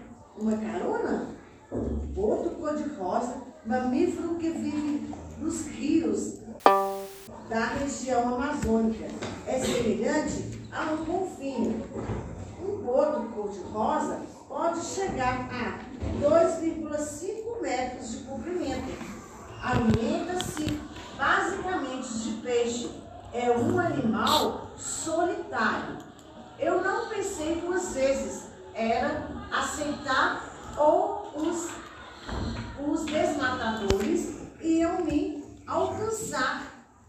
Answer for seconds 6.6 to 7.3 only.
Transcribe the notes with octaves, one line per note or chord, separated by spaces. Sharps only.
G3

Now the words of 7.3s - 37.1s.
da região amazônica. É semelhante a um golfinho. Um boto cor-de-rosa pode chegar a 2,5 metros de comprimento. Alimenta-se basicamente de peixe. É um animal solitário. Eu não pensei duas vezes. Era aceitar ou os, os desmatadores iam me alcançar,